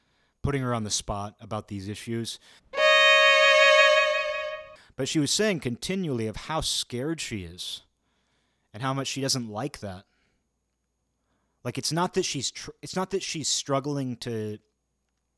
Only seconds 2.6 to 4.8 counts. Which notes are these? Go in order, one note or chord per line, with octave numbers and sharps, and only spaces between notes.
C#5 D#5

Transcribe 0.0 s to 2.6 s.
putting her on the spot about these issues.